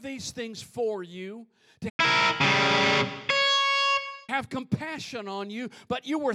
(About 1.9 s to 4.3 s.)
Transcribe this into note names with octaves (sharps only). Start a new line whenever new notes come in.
E4 A#4
C#3 G3
C#5